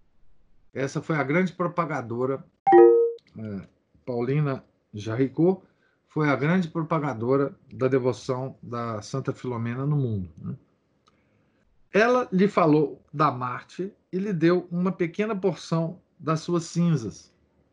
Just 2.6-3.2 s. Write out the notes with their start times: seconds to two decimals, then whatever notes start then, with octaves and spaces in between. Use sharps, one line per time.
2.67 G5
2.72 F4
2.78 A#4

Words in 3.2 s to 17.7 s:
é, Paulina Jarricot foi a grande propagadora da devoção da Santa Filomena no mundo. Né? Ela lhe falou da Marte e lhe deu uma pequena porção das suas cinzas,